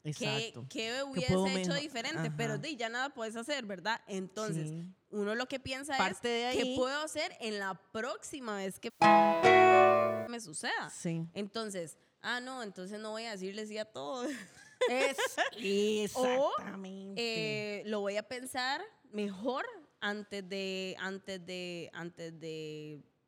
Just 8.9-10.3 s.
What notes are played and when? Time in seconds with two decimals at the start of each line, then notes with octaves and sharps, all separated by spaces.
9.02 E3 G#3 E4 G#5
9.43 A2 F#4 A#4 E5
9.70 F4 D5